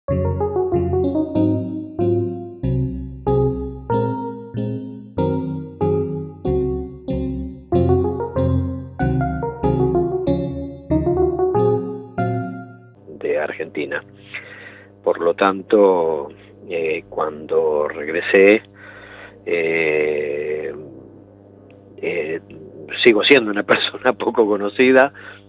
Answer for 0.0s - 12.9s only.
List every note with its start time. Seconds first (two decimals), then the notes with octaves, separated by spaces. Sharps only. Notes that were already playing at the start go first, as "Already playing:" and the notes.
0.08 F2 C#3 F#3 C#5
0.25 A#4
0.40 G#4
0.56 F#4
0.72 F2 C#3 F#3 F4
0.93 F#4
1.04 C#4
1.15 D#4
1.35 G#2 F#3 C4 D#4
1.99 G#2 F#3 C4 F4
2.63 C2 C3 F#3 C4
3.27 C2 C3 F#3 C4 G#4
3.90 A#2 G#3 C4 A#4
4.54 A#2 G#3 C4
5.17 F#2 D#3 F#3 C4 A#4
5.81 F#2 D#3 F#3 C4 G#4
6.45 C#2 C#3 F#3 C4 F#4
7.08 C#2 C#3 F#3 C4
7.72 F2 C3 F#3 C4 F4
7.89 F#4
8.04 G#4
8.20 A#4
8.36 F2 C3 F#3 C4 C5
8.99 C#2 C3 D#3 F#3 C4 F#5
9.21 F5
9.43 A#4
9.63 C#2 C3 D#3 F#3 C4 G#4
9.80 F#4
9.95 F4
10.12 F#4
10.27 D#2 C#3 F3 C#4
10.90 D#2 C#3 F3 D#4
11.06 F4
11.17 F#4
11.22 F4
11.39 F#4
11.54 A#2 F#3 C4 G#4
12.18 A#2 F#3 C4 F5